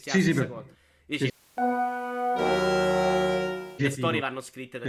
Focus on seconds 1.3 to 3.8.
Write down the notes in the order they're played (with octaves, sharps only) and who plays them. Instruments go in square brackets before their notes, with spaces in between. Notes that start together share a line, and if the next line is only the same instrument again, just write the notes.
[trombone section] B3 [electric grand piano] F#5
[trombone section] D#2 [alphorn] F#3 [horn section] E4 F4 A#4